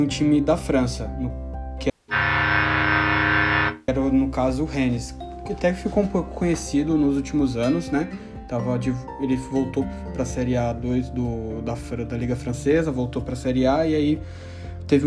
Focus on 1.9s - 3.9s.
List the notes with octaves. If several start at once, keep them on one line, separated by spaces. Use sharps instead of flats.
D#2 G#2 C#3 D#4 A6